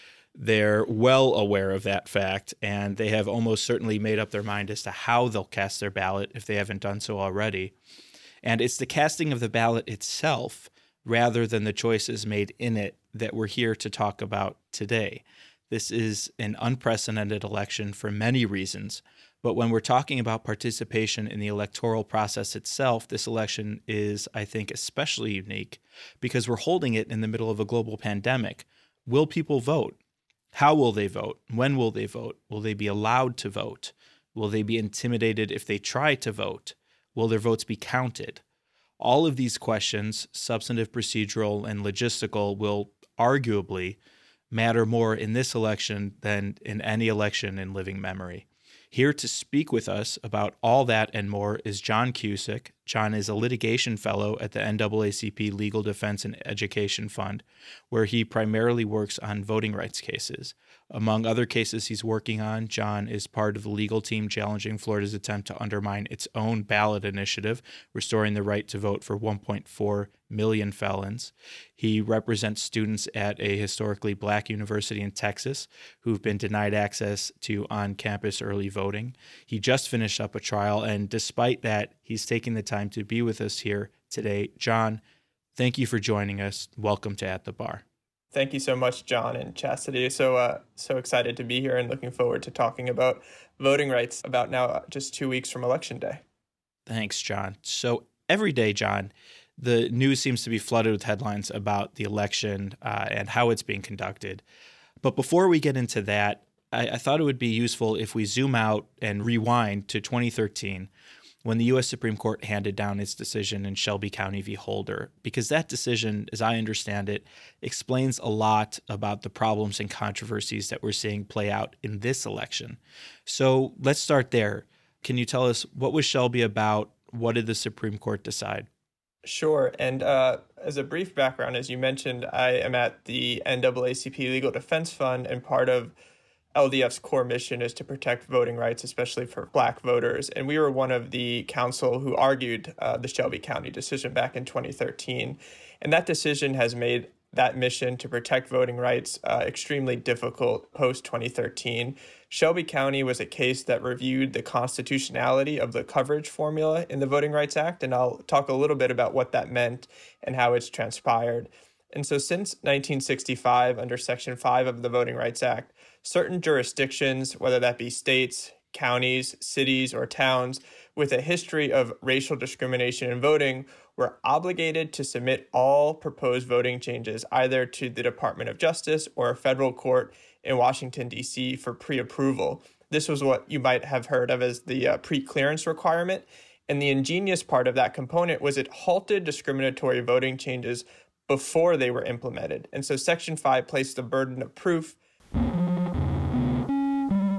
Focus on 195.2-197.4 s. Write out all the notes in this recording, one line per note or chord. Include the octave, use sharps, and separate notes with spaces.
C2 F2 A#3 B3
F3 F#3
E2 G2 C#3
D2 C3 B3
C#4
G3 G#3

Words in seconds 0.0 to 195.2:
they're well aware of that fact. And they have almost certainly made up their mind as to how they'll cast their ballot if they haven't done so already. And it's the casting of the ballot itself rather than the choices made in it that we're here to talk about today. This is an unprecedented election for many reasons. But when we're talking about participation in the electoral process itself, this election is, I think, especially unique because we're holding it in the middle of a global pandemic. Will people vote? How will they vote? When will they vote? Will they be allowed to vote? Will they be intimidated if they try to vote? Will their votes be counted? All of these questions, substantive, procedural, and logistical, will arguably matter more in this election than in any election in living memory. Here to speak with us about all that and more is John Cusick. John is a litigation fellow at the NAACP Legal Defense and Education Fund, where he primarily works on voting rights cases. Among other cases he's working on, John is part of the legal team challenging Florida's attempt to undermine its own ballot initiative, restoring the right to vote for 1.4 million felons. He represents students at a historically black university in Texas who've been denied access to on campus early voting. He just finished up a trial, and despite that, he's taking the time to be with us here today. John, thank you for joining us. Welcome to At the Bar. Thank you so much, John and Chastity. So, uh, so excited to be here and looking forward to talking about voting rights about now uh, just two weeks from Election Day. Thanks, John. So, every day, John, the news seems to be flooded with headlines about the election uh, and how it's being conducted. But before we get into that, I, I thought it would be useful if we zoom out and rewind to 2013 when the U.S. Supreme Court handed down its decision in Shelby County v. Holder, because that decision, as I understand it, explains a lot about the problems and controversies that we're seeing play out in this election. So let's start there. Can you tell us what was Shelby about? What did the Supreme Court decide? Sure. And uh, as a brief background, as you mentioned, I am at the NAACP Legal Defense Fund, and part of LDF's core mission is to protect voting rights, especially for black voters. And we were one of the counsel who argued uh, the Shelby County decision back in 2013. And that decision has made that mission to protect voting rights uh, extremely difficult post 2013. Shelby County was a case that reviewed the constitutionality of the coverage formula in the Voting Rights Act, and I'll talk a little bit about what that meant and how it's transpired. And so, since 1965, under Section 5 of the Voting Rights Act, certain jurisdictions, whether that be states, counties, cities, or towns with a history of racial discrimination in voting were obligated to submit all proposed voting changes either to the Department of Justice or a federal court in Washington, D.C. for pre approval. This was what you might have heard of as the uh, pre clearance requirement. And the ingenious part of that component was it halted discriminatory voting changes before they were implemented. And so Section 5 placed the burden of proof